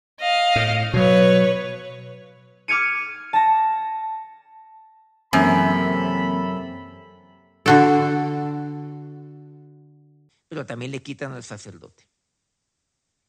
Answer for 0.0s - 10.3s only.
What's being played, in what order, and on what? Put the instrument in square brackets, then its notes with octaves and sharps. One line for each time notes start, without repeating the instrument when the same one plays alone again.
[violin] D#5 F5
[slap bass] A2
[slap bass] B2 F#3 [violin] B4 C#5
[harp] D6 F6 G#6 C#7 D#7
A5 A#6
[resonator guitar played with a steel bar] F#2 [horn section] C3 A4 B5 [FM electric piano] E3 A#3 C4
[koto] D3 F#4 A4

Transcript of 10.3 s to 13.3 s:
pero también le quitan al sacerdote.